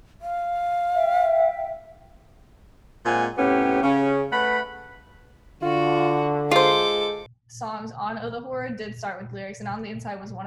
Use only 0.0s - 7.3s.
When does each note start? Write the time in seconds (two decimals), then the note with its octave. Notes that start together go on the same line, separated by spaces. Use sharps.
0.22 F5
0.93 E5 G5
3.06 A#2 G#3 C4 F4 F#5 G#5
3.38 A2 C3 B3 C#4 G4
3.83 C#3 C#4
4.32 A3 B4 F#5 B5
5.63 D3 F4 F#4
6.51 G#3 F4 A4 C5 D6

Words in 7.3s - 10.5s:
songs on Oh the Horror did start with lyrics, and On the Inside was one